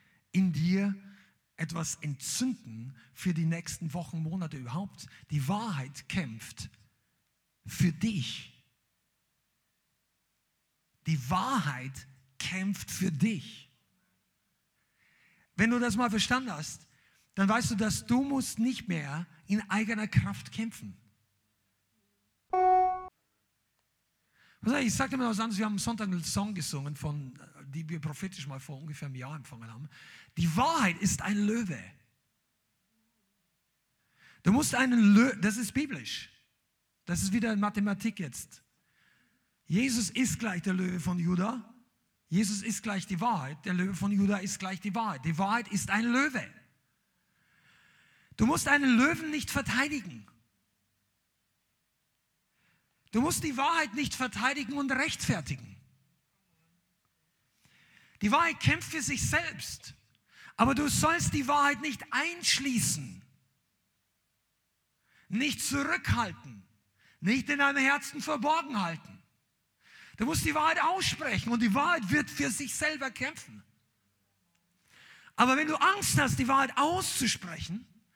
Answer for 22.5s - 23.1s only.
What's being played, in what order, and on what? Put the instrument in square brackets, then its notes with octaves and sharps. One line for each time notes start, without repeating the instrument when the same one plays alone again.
[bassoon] F#4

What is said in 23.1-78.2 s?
Ich sage dir mal was anderes. Wir haben am Sonntag einen Song gesungen, von, die wir prophetisch mal vor ungefähr einem Jahr empfangen haben. Die Wahrheit ist ein Löwe. Du musst einen Löwe, das ist biblisch. Das ist wieder Mathematik jetzt. Jesus ist gleich der Löwe von Juda. Jesus ist gleich die Wahrheit. Der Löwe von Juda ist gleich die Wahrheit. Die Wahrheit ist ein Löwe. Du musst einen Löwen nicht verteidigen. Du musst die Wahrheit nicht verteidigen und rechtfertigen. Die Wahrheit kämpft für sich selbst, aber du sollst die Wahrheit nicht einschließen, nicht zurückhalten, nicht in deinem Herzen verborgen halten. Du musst die Wahrheit aussprechen und die Wahrheit wird für sich selber kämpfen. Aber wenn du Angst hast, die Wahrheit auszusprechen,